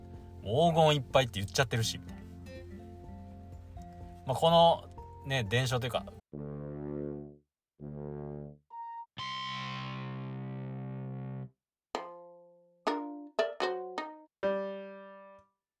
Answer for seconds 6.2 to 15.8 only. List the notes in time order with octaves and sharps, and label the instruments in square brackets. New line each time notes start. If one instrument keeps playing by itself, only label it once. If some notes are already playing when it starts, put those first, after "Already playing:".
[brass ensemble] D2
D2
A#5
[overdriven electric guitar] C2 C6
[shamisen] F3
D4 F4 A#4
A#4 D5 E5
F#3 F#4 C5
D#4
[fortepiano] G3